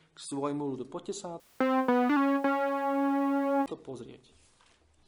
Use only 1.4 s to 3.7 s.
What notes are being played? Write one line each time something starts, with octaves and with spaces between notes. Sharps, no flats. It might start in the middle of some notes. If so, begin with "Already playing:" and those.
C4
B3
D4
C#4
C#4